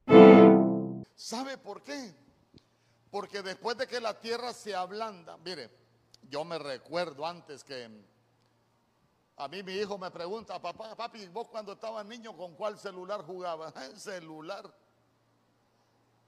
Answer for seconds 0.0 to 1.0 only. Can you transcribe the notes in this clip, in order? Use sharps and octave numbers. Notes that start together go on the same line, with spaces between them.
C3 E3 G3 B3 F4 A4